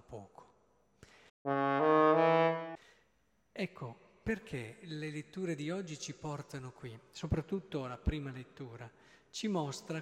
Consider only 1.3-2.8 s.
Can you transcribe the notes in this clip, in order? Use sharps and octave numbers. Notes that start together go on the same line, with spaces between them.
C#3
D#3
E3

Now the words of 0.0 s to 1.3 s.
poco.